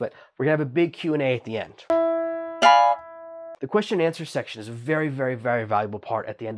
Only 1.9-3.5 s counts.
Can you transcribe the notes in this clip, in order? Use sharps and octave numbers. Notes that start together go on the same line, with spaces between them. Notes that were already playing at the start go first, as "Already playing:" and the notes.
Already playing: E4
D5 F5 G#5 B5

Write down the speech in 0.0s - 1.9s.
but we're going to have a big Q&A at the end.